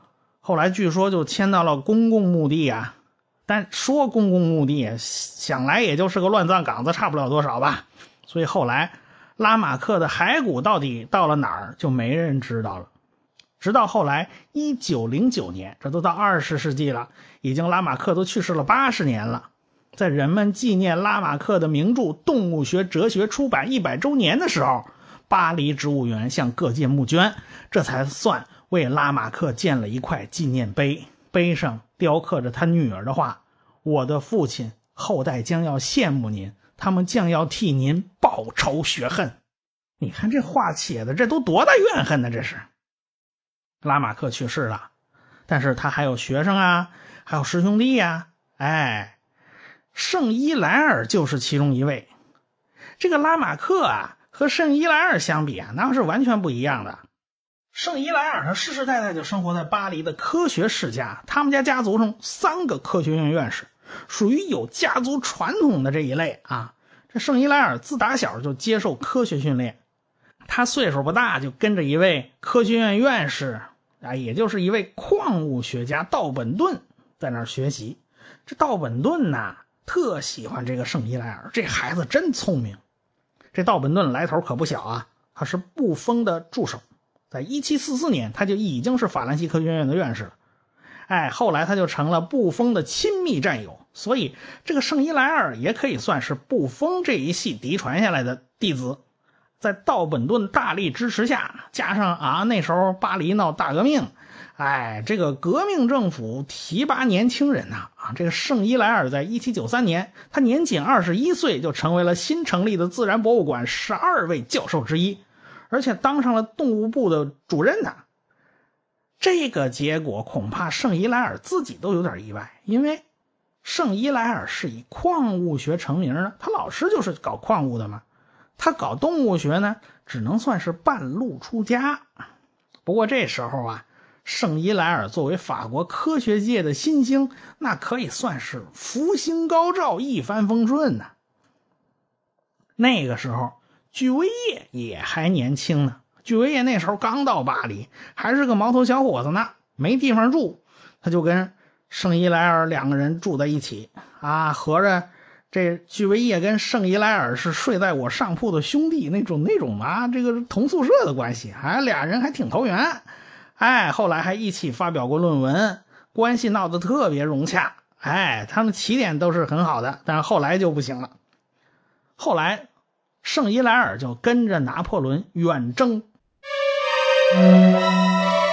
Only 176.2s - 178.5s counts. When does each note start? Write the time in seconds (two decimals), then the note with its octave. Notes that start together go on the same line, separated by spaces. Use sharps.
176.42 C#5 D5
176.77 C5 D5 A#5 D#6 G6
177.30 F#3 E5
177.71 B5 E6 A#6
178.17 D5 E5 B5 C#6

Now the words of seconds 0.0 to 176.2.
后来据说就迁到了公共墓地啊，但说公共墓地，想来也就是个乱葬岗子，差不了多少吧。所以后来拉马克的骸骨到底到了哪儿，就没人知道了。直到后来一九零九年，这都到二十世纪了，已经拉马克都去世了八十年了，在人们纪念拉马克的名著《动物学哲学》出版一百周年的时候。巴黎植物园向各界募捐，这才算为拉马克建了一块纪念碑，碑上雕刻着他女儿的话：“我的父亲，后代将要羡慕您，他们将要替您报仇雪恨。”你看这话写的，这都多大怨恨呢？这是拉马克去世了，但是他还有学生啊，还有师兄弟呀。哎，圣伊莱尔就是其中一位。这个拉马克啊。和圣伊莱尔相比啊，那是完全不一样的。圣伊莱尔他世世代代就生活在巴黎的科学世家，他们家家族中三个科学院院士，属于有家族传统的这一类啊。这圣伊莱尔自打小就接受科学训练，他岁数不大就跟着一位科学院院士啊，也就是一位矿物学家道本顿在那儿学习。这道本顿呐，特喜欢这个圣伊莱尔，这孩子真聪明。这道本顿来头可不小啊，他是布风的助手，在1744年他就已经是法兰西科学院的院士了。哎，后来他就成了布风的亲密战友，所以这个圣伊莱尔也可以算是布风这一系嫡传下来的弟子。在道本顿大力支持下，加上啊那时候巴黎闹大革命，哎，这个革命政府提拔年轻人呐啊，这个圣伊莱尔在一七九三年，他年仅二十一岁就成为了新成立的自然博物馆十二位教授之一，而且当上了动物部的主任呢。这个结果恐怕圣伊莱尔自己都有点意外，因为圣伊莱尔是以矿物学成名的，他老师就是搞矿物的嘛。他搞动物学呢，只能算是半路出家。不过这时候啊，圣伊莱尔作为法国科学界的新星，那可以算是福星高照、一帆风顺呢。那个时候，居维叶也还年轻呢。居维叶那时候刚到巴黎，还是个毛头小伙子呢，没地方住，他就跟圣伊莱尔两个人住在一起啊，合着。这居维叶跟圣伊莱尔是睡在我上铺的兄弟，那种那种啊，这个同宿舍的关系，哎，俩人还挺投缘，哎，后来还一起发表过论文，关系闹得特别融洽，哎，他们起点都是很好的，但是后来就不行了。后来，圣伊莱尔就跟着拿破仑远征